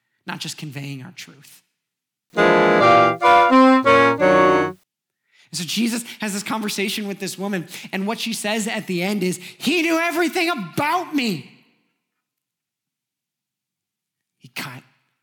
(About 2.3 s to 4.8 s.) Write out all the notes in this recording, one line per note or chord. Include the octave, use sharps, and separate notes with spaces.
E3 F3 G#3 A#3 D4 E4
A#2 E3 G4 D5 F5
F4 B4 D5 F5
C4
A#2 C#4 A#4
F#2 D#3 F#3 D4 F4 C#5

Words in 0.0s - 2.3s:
not just conveying our truth.